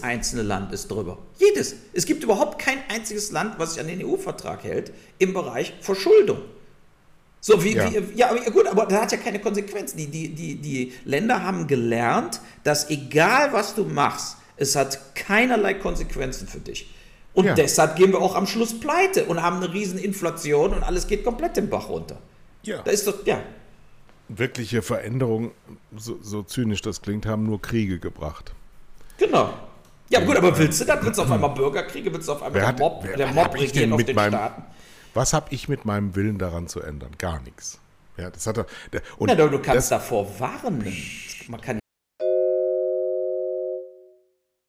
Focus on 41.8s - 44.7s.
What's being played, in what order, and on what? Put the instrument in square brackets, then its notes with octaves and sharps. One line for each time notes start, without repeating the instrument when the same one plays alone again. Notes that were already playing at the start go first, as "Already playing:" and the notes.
[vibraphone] F#4 C5 D#5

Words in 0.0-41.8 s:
einzelne Land ist drüber. Jedes. Es gibt überhaupt kein einziges Land, was sich an den EU-Vertrag hält im Bereich Verschuldung. So wie, ja. wie, ja, gut, aber das hat ja keine Konsequenzen. Die, die, die, die Länder haben gelernt, dass egal was du machst, es hat keinerlei Konsequenzen für dich. Und ja. deshalb gehen wir auch am Schluss pleite und haben eine riesen Inflation und alles geht komplett den Bach runter. Ja. Da ist doch, ja. Wirkliche Veränderungen, so, so zynisch das klingt, haben nur Kriege gebracht. Genau. Ja, gut, aber willst du dann? Willst du auf einmal Bürgerkriege? Willst du auf einmal wer der Mob, wer, der Mob regieren auf den meinem, Staaten? Was habe ich mit meinem Willen daran zu ändern? Gar nichts. Ja, das hat er. Der, und Na, du kannst das, davor warnen. Man kann